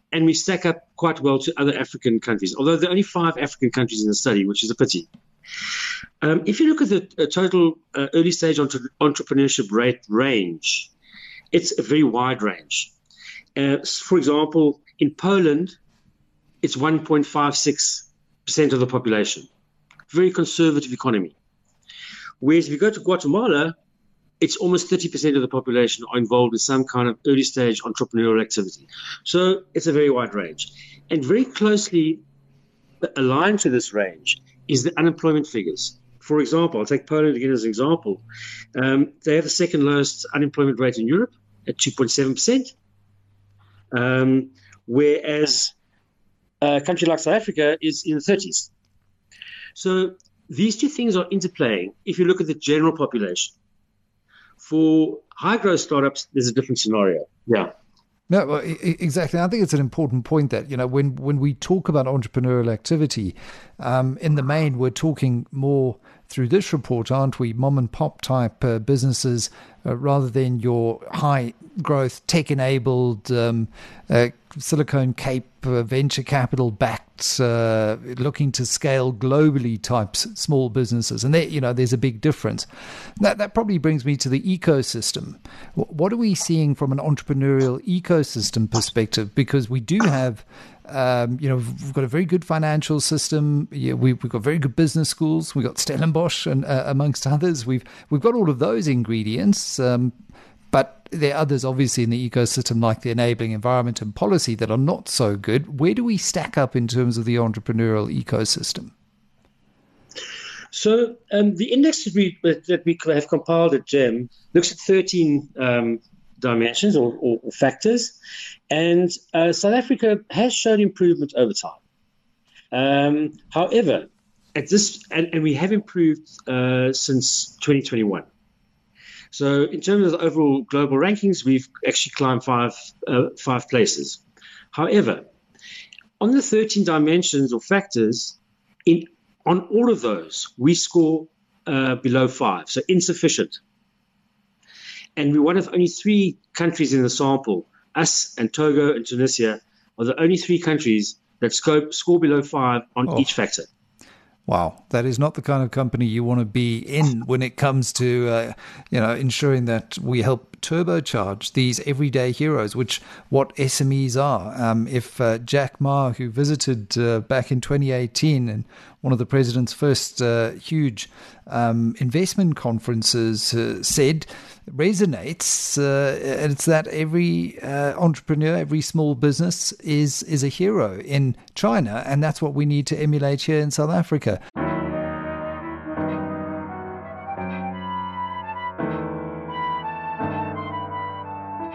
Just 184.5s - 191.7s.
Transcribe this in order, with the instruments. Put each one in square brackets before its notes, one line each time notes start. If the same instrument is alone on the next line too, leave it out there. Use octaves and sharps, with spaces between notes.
[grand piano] E1 D#2 D#3 F#3 [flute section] E4
[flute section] D#4
E4
D#4
[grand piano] F#2 D#3 G3 B3 [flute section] D#4
[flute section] F#4
E5
F#5
G5
[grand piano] F#2 F#3 C4 [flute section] G5
[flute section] B5
A5
B5
[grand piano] E2 D#3 A3 E4 B4
[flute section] B5
A5
[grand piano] G1 G2 D#3 A3
[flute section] C6
B5
B5
A5
[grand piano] E4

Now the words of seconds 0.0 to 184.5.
and we stack up quite well to other African countries, although there are only five African countries in the study, which is a pity. Um, if you look at the uh, total uh, early stage entre- entrepreneurship rate range, it's a very wide range. Uh, for example, in Poland, it's 1.56% of the population, very conservative economy. Whereas if you go to Guatemala, it's almost 30% of the population are involved in some kind of early stage entrepreneurial activity. So it's a very wide range. And very closely aligned to this range is the unemployment figures. For example, I'll take Poland again as an example. Um, they have the second lowest unemployment rate in Europe at 2.7%, um, whereas a country like South Africa is in the 30s. So these two things are interplaying if you look at the general population. For high growth startups, there's a different scenario. Yeah. No, exactly. I think it's an important point that you know when when we talk about entrepreneurial activity, um, in the main, we're talking more through this report, aren't we? Mom and pop type uh, businesses uh, rather than your high growth, tech enabled, um, uh, Silicon Cape uh, venture capital backed, uh, looking to scale globally types small businesses. And there, you know, there's a big difference. That, that probably brings me to the ecosystem. What are we seeing from an entrepreneurial ecosystem perspective? Because we do have um, you know, we've got a very good financial system. Yeah, we, have got very good business schools. We've got Stellenbosch and uh, amongst others. We've we've got all of those ingredients. Um, but there are others, obviously, in the ecosystem, like the enabling environment and policy, that are not so good. Where do we stack up in terms of the entrepreneurial ecosystem? So um, the index that we that we have compiled at GEM looks at 13 um, dimensions or, or, or factors. And uh, South Africa has shown improvement over time. Um, however, at this, and, and we have improved uh, since 2021. So, in terms of the overall global rankings, we've actually climbed five uh, five places. However, on the 13 dimensions or factors, in on all of those, we score uh, below five, so insufficient. And we're one of only three countries in the sample, us and Togo and Tunisia, are the only three countries that scope, score below five on oh. each factor. Wow, that is not the kind of company you want to be in when it comes to, uh, you know, ensuring that we help turbocharge these everyday heroes, which what SMEs are. Um, if uh, Jack Ma, who visited uh, back in 2018 and one of the president's first uh, huge um, investment conferences, uh, said resonates, uh, it's that every uh, entrepreneur, every small business is is a hero in China, and that's what we need to emulate here in South Africa.